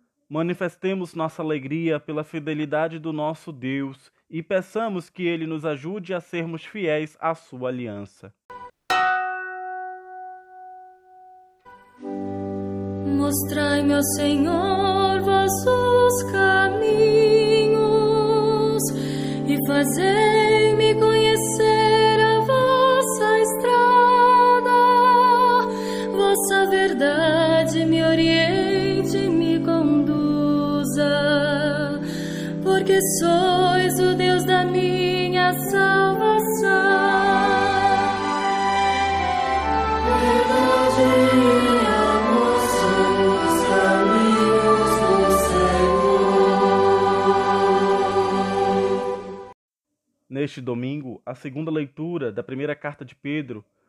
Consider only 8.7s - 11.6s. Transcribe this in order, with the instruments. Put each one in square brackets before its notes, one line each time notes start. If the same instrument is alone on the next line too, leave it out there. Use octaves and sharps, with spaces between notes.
[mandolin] F#4 D#6 E6